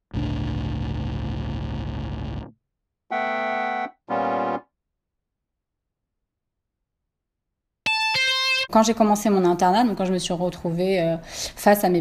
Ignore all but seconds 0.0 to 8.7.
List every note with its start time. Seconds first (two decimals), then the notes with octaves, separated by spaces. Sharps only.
0.14 G1 C#2 A2 D4
3.11 A3 B3 E5 F#5 G5
4.09 A#2 G3 B3 C#4 F4
7.87 A5
8.15 C5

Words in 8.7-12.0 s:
Quand j'ai commencé mon internat, donc quand je me suis retrouvée euh, face à mes